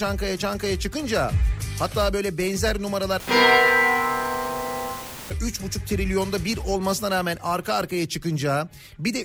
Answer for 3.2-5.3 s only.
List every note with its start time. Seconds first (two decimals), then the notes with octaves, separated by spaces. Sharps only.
3.27 C3 B3 A#4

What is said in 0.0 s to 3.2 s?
Çankaya Çankaya çıkınca hatta böyle benzer numaralar